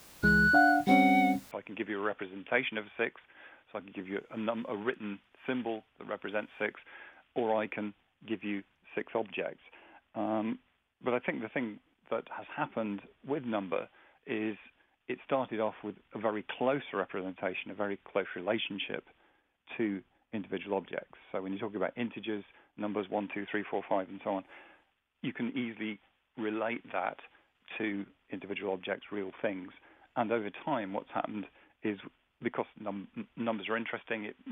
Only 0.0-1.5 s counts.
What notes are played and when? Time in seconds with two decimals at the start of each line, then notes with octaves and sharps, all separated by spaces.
0.23 C#2 E3 G#3 F#6
0.53 D4 F5 F#5
0.87 G3 C4 C#4 F#5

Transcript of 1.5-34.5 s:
I can give you a representation of a six, so I can give you a, num- a written symbol that represents six, or I can give you six objects. Um, but I think the thing that has happened with number is it started off with a very close representation, a very close relationship to individual objects. So when you're talking about integers, numbers 1, 2, 3, 4, 5, and so on, you can easily relate that to individual objects, real things. And over time, what's happened is because num- numbers are interesting, it